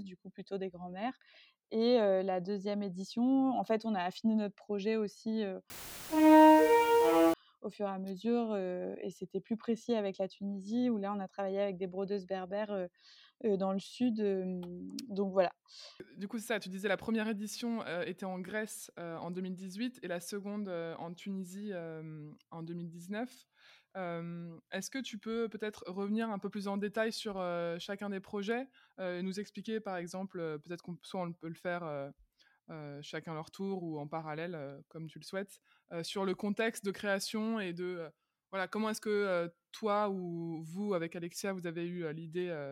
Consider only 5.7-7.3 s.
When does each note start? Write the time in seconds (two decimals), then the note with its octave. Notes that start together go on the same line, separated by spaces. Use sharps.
6.12 D#4
6.59 A#4
7.01 E3